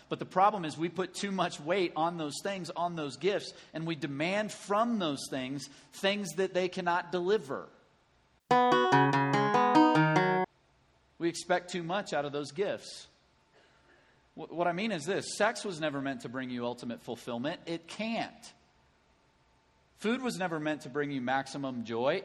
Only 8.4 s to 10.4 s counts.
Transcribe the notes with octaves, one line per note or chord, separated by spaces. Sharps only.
B3
F#4
C#3
C#3
G#3
B3
D#4
D#3
F#3